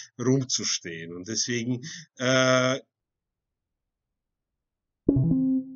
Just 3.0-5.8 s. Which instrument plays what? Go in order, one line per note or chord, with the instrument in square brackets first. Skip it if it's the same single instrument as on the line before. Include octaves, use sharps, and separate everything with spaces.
[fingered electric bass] C#4
C3
E3
C4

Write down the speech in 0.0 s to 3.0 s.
rumzustehen. Und deswegen äh,